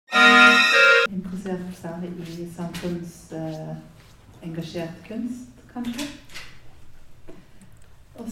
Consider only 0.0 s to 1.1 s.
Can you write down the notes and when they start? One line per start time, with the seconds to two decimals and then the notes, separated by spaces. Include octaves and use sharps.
0.13 G#3 B3 A#4 D#6 E6 A#6
0.72 A#4 C5 C#5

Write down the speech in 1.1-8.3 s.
interessert særlig i samfunnsengasjert Eh, kunst, kanskje. Og